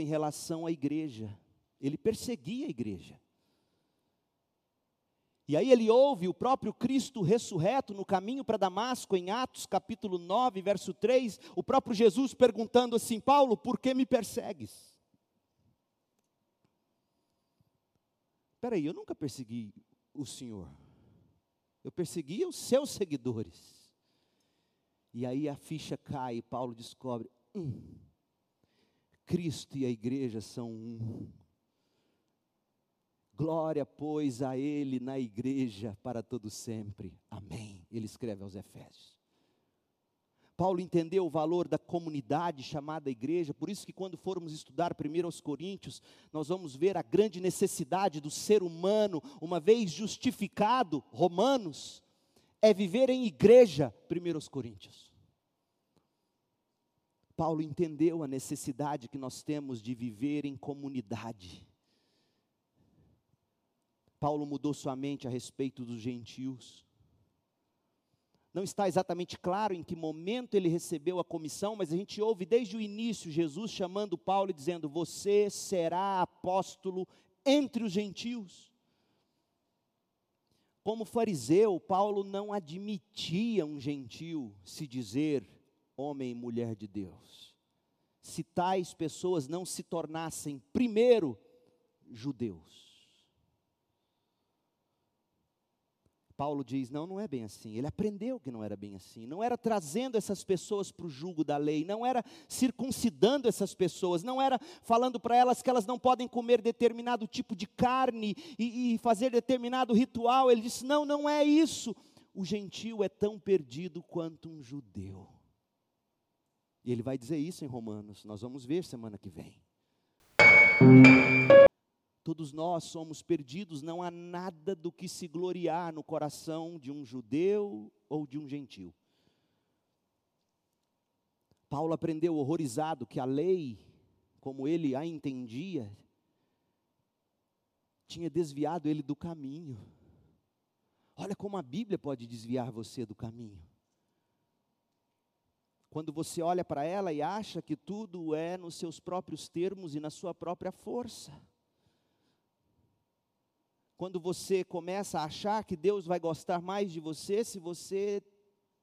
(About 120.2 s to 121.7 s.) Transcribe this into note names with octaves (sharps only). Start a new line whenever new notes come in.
C#7
C3
D7
C#5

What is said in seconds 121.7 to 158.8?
Todos nós somos perdidos, não há nada do que se gloriar no coração de um judeu ou de um gentil. Paulo aprendeu horrorizado que a lei, como ele a entendia, tinha desviado ele do caminho. Olha como a Bíblia pode desviar você do caminho. Quando você olha para ela e acha que tudo é nos seus próprios termos e na sua própria força quando você começa a achar que Deus vai gostar mais de você se você